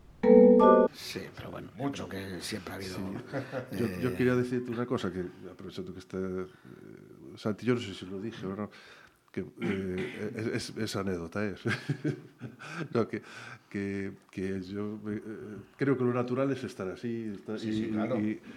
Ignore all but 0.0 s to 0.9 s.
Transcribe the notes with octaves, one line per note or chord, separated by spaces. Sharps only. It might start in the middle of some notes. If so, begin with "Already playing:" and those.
G3 G#3 A#3 B3 A4 B4
F#4 G4 C5 D#5 A5 D6